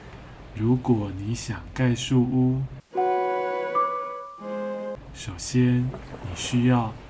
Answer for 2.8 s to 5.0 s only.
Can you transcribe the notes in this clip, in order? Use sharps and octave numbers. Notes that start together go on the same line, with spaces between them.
F#4 B4 C#5 F#5
D6
G#3 C5